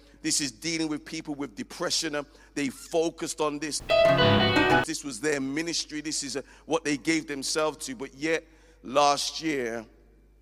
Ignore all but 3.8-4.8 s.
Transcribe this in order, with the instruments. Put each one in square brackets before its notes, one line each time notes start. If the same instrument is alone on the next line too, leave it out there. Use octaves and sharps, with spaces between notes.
[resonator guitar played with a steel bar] D#5 [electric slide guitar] E5
[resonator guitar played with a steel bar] C#3 F3
[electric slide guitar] G#2 B4
F#4
[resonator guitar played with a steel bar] D4 D#4
C3 B3 G#5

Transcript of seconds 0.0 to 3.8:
this is dealing with people with depression. Uh, they focused on this.